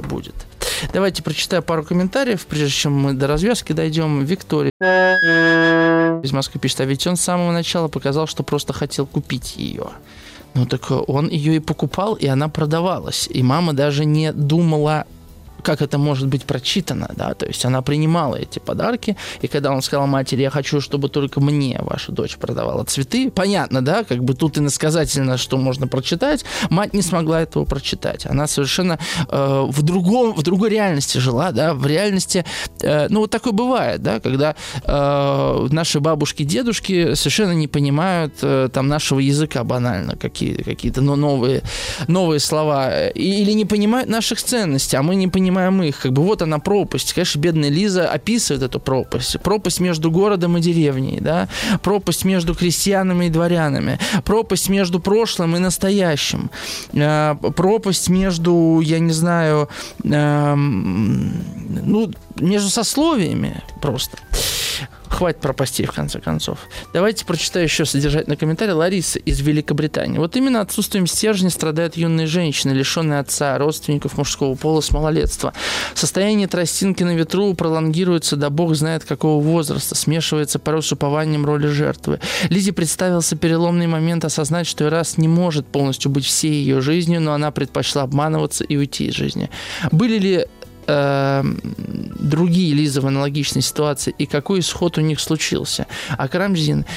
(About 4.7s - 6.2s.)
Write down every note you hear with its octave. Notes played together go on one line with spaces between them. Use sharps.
F#3 G#6
E3